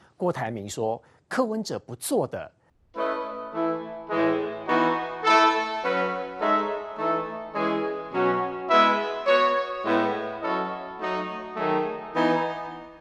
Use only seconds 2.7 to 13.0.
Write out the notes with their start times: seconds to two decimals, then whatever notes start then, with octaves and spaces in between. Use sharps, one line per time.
2.94 A3 C#4 E4 B4 D#5
3.52 E3 A3 E4
4.10 A2 E3 G#3
4.68 E3 B3 D#4 F#4
5.24 A3 E4 A4
5.83 F#3 C#4 F#4 B4
6.40 G#3 D#4 A4 C#5 E5
6.97 E3 A3 D#4 A4 E5
7.54 E3 G#3 C#4 G#4
8.12 B2 F#3 C#4 F#4
8.69 G#3 B3 E4 B4 E5
9.27 B3 F#4 C#5
9.84 A2 G#3 B3
10.42 F#3 C#4 E4 A4 D#5
10.99 F#3 A3 D#4 F#4 C#5
11.57 D#3 F#3 A3 D#4 G#4
12.15 E3 B3 D#4